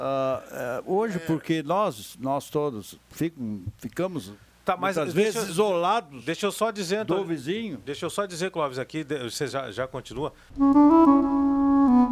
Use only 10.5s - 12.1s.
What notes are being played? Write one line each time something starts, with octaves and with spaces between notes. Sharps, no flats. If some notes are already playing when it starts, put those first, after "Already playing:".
C#4
D4
E4
C#4
C#4
B3